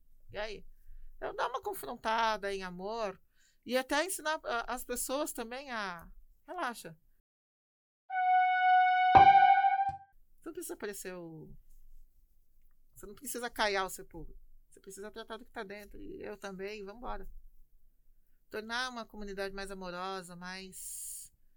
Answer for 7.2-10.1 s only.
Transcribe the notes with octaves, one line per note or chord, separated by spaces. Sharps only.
F#5
G5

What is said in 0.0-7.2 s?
e aí? Então dá uma confrontada em amor e até ensinar as pessoas também a. Relaxa.